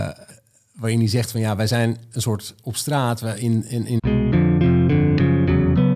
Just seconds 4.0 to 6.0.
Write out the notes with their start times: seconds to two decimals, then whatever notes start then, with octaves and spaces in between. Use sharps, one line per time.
4.04 C2 B2 G#3
4.32 F2 D3 F3
4.61 F2 C3 F3
4.90 G1 F2 D3
5.19 F#2 C#3 F3
5.48 F1 E2 C#3 F#3
5.76 C#3 F#3 B3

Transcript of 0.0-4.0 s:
waarin hij zegt van ja, wij zijn een soort op straat, we in, in, in